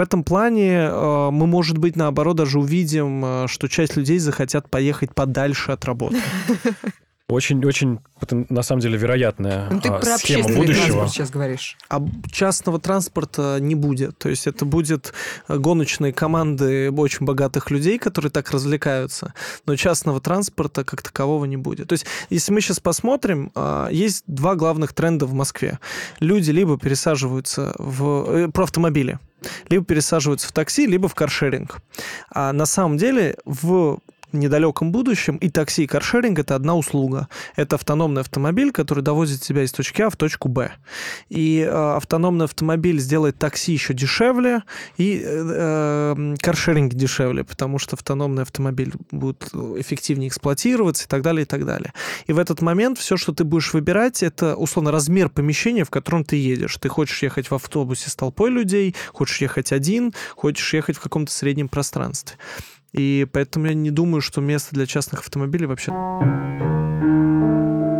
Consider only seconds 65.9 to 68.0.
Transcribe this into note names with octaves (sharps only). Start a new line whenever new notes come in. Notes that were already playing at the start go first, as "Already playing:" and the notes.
Already playing: F#3
C#2
D#2
D#3
A3
E4